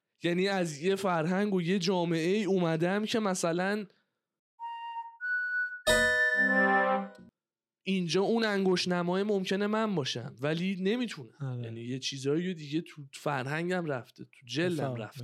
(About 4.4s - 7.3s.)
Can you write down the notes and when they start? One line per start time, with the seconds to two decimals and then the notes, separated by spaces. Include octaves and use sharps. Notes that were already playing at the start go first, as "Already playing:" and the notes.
4.60 A#5
5.22 F#6
5.87 B4 D#5 A6
6.37 G3 C4